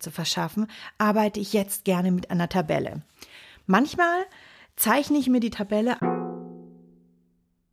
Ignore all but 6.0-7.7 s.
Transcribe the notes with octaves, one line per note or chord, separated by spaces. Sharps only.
F3 B3 F4 F#4 G#4 A4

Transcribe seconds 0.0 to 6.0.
zu verschaffen, arbeite ich jetzt gerne mit einer Tabelle. Manchmal zeichne ich mir die Tabelle